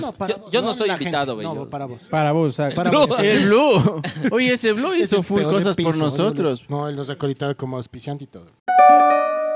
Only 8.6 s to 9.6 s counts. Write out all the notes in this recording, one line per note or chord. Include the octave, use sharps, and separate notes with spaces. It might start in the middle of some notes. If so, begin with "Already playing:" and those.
F#5
D5
D4
D5
D#5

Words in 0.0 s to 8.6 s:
no, para Yo- vos, yo no soy invitado, gente. No, para vos. Para vos, o sea, Para vos. El Blue. Oye, ese Blue hizo el full cosas por nosotros. No, él nos ha colitado como auspiciante y todo.